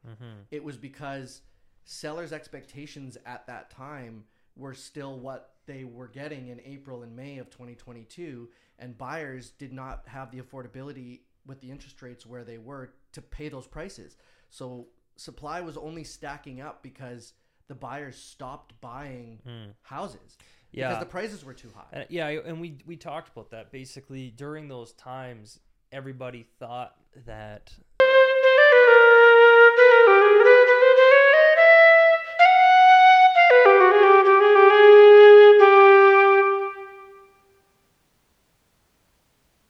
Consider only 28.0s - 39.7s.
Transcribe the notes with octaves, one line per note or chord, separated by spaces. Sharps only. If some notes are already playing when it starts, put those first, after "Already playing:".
Already playing: C5
C5
D5
B4
A#4
B4
A#4
G4
G#4
A#4
B4
B4
C5
C5
C#5
D#5
E5
F5
F#5
F5
B4
G4
F#4
G#4
G4
G4
G#4
G4
G#4
G4